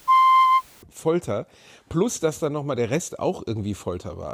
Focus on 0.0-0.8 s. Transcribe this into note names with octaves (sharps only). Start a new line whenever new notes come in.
C6